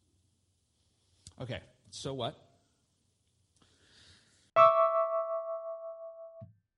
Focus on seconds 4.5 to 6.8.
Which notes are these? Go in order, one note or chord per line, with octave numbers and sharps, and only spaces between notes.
E5 C#6 D6 E6